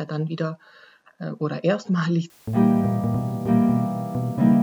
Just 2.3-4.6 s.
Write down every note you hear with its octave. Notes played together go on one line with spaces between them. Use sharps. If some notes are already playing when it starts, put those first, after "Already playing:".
A2
A#2 E3 G3 A#3 D#4 G4
A2
A#2
A#2
B2
A#2 E3 G3 A#3 D#4 G4
B2
B2
C#3 E3 G3 A#3 D#4 G4